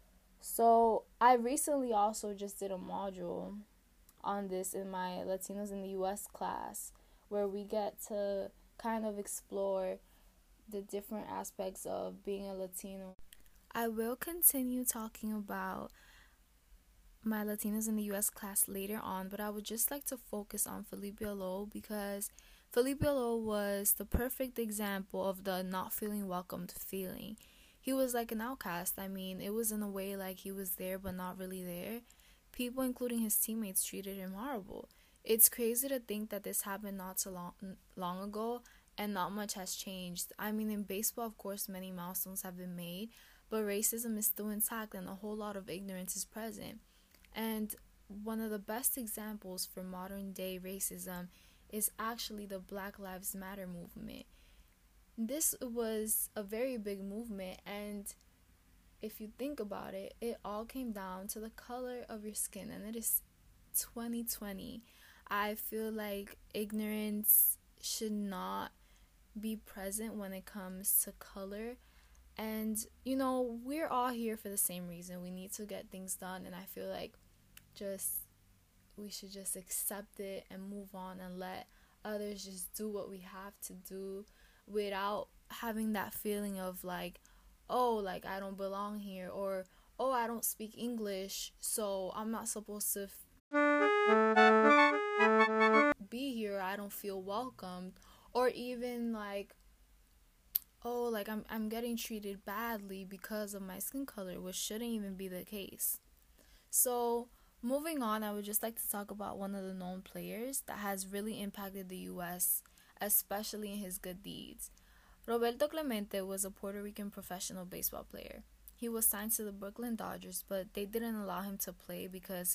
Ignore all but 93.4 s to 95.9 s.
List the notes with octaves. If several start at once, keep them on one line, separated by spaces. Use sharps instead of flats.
D4
G#4
A3
A3 F#5 A5
D4
D6
A5 C#6
G#4
A3 G#5 B5
A5 C#6
A3
A5 C#6
D4 C#6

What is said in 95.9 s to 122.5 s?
be here I don't feel welcomed or even like oh like I'm I'm getting treated badly because of my skin color which shouldn't even be the case. So Moving on, I would just like to talk about one of the known players that has really impacted the US, especially in his good deeds. Roberto Clemente was a Puerto Rican professional baseball player. He was signed to the Brooklyn Dodgers, but they didn't allow him to play because